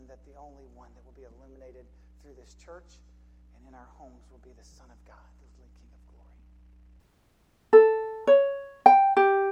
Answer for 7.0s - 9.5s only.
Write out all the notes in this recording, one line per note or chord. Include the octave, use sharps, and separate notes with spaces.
A4
C#5
G5
G4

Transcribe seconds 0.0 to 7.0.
and that the only one that will be illuminated through this church and in our homes will be the Son of God, the King of glory.